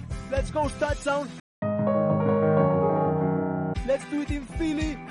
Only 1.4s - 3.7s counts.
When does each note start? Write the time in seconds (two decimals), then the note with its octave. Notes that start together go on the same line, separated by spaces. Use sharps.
1.62 G#2 D#5
1.79 G#2
1.87 C#5
1.95 D#3
2.10 G#2 C#5
2.20 A#4
2.26 G#2 C#5
2.42 D#3
2.57 F#2 C#5
2.70 F#2 A#4
2.82 G#4
2.89 D#3
2.95 A#4
3.05 F#2
3.21 F#2
3.36 D#3